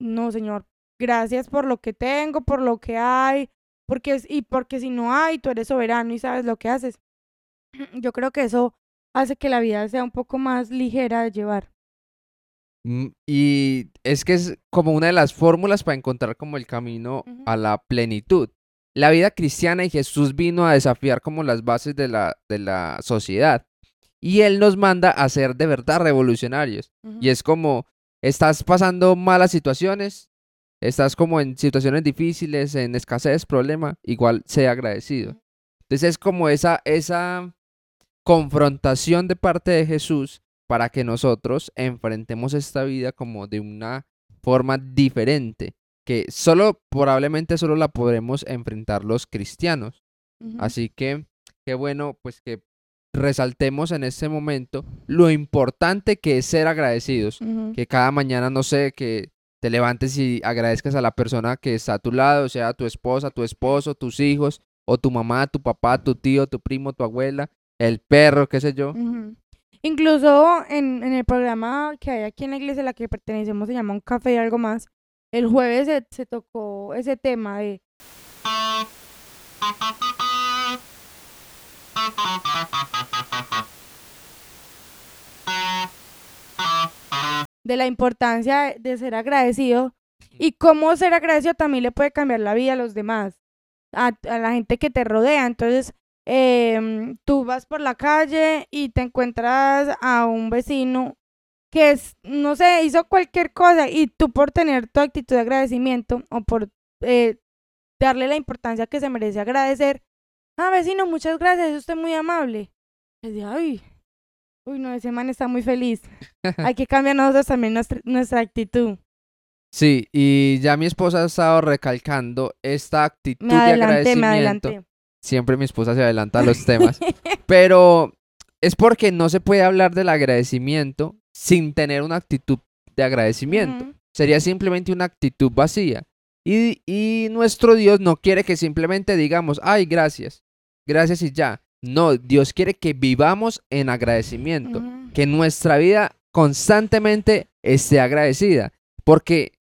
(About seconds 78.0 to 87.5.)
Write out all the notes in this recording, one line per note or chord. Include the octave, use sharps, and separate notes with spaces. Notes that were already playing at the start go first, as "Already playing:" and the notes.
A3
G#3
A3
B3
B3
A3
G#3
F#3
D3
E3
C#3
B2
B2
B2
A2
F#3
F#3
E3
C#3
D3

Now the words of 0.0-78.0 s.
no, Señor, gracias por lo que tengo, por lo que hay, porque es- y porque si no hay, tú eres soberano y sabes lo que haces. Yo creo que eso hace que la vida sea un poco más ligera de llevar. Mm, Y es que es como una de las fórmulas para encontrar como el camino a la plenitud. La vida cristiana y Jesús vino a desafiar como las bases de la, de la sociedad. Y Él nos manda a ser de verdad revolucionarios. Y es como, estás pasando malas situaciones, estás como en situaciones difíciles, en escasez, problema, igual sea agradecido. Entonces es como esa, esa confrontación de parte de Jesús para que nosotros enfrentemos esta vida como de una forma diferente, que solo, probablemente solo la podremos enfrentar los cristianos. Así que, qué bueno, pues que resaltemos en este momento lo importante que es ser agradecidos. Que cada mañana, no sé, que te levantes y agradezcas a la persona que está a tu lado, sea tu esposa, tu esposo, tus hijos, o tu mamá, tu papá, tu tío, tu primo, tu abuela, el perro, qué sé yo. Ujú. Incluso en, en el programa que hay aquí en la iglesia a la que pertenecemos, se llama Un Café y algo más, el jueves se, se tocó ese tema de,